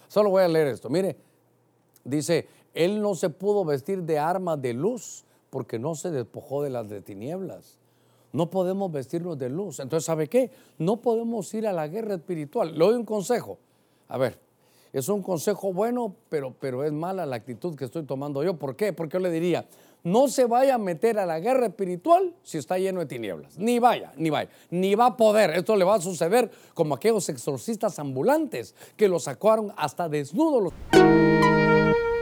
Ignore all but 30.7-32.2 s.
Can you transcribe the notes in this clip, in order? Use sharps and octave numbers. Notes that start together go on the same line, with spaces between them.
D#3 G#3 E4 F#4 A#4 F#5
B5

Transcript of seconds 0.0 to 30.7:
Solo voy a leer esto. Mire, dice, él no se pudo vestir de armas de luz Porque no se despojó de las de tinieblas. No podemos vestirnos de luz. Entonces, ¿sabe qué? No podemos ir a la guerra espiritual. Le doy un consejo. A ver, es un consejo bueno, pero, pero es mala la actitud que estoy tomando yo. ¿Por qué? Porque yo le diría, no se vaya a meter a la guerra espiritual si está lleno de tinieblas. Ni vaya, ni vaya, ni va a poder. Esto le va a suceder como aquellos exorcistas ambulantes que lo sacaron hasta desnudo, lo